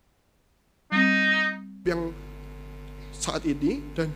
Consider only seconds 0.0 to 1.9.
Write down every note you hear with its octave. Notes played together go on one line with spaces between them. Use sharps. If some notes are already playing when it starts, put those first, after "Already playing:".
G3 C4 D#4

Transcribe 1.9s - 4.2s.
yang saat ini dan